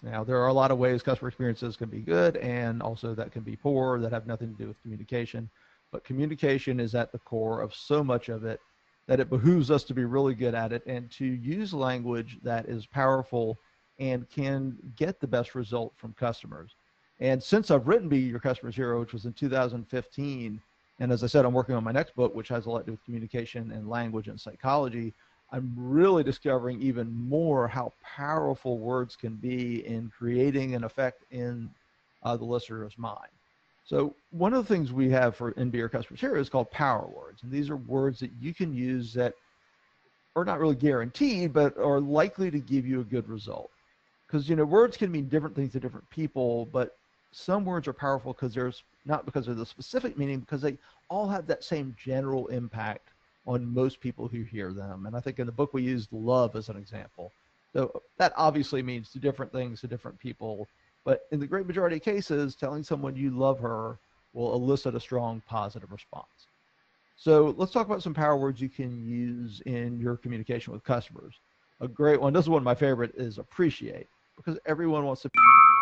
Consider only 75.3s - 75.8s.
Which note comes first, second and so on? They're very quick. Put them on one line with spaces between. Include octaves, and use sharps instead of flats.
D7 E6 D#6 C#7 C#6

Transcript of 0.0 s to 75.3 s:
Now, there are a lot of ways customer experiences can be good and also that can be poor that have nothing to do with communication. But communication is at the core of so much of it that it behooves us to be really good at it and to use language that is powerful and can get the best result from customers. And since I've written Be Your Customer's Hero, which was in 2015, and as I said, I'm working on my next book, which has a lot to do with communication and language and psychology. I'm really discovering even more how powerful words can be in creating an effect in uh, the listener's mind. So one of the things we have for in Be Customer's Hero is called power words, and these are words that you can use that are not really guaranteed, but are likely to give you a good result. Because you know words can mean different things to different people, but some words are powerful because there's not because of the specific meaning, because they all have that same general impact on most people who hear them. And I think in the book we used love as an example. So that obviously means different things to different people. But in the great majority of cases, telling someone you love her will elicit a strong positive response. So let's talk about some power words you can use in your communication with customers. A great one, this is one of my favorite, is appreciate, because everyone wants to